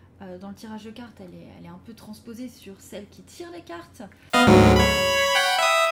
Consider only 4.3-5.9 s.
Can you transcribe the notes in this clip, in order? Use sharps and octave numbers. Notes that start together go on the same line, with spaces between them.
B3 D#5 F5
D2 G#2 F#3
C#5 B5
F#5 G5 B5
E5 D#6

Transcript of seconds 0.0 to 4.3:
euh, dans le tirage de cartes, elle est, elle est un peu transposée sur celle qui tire les cartes.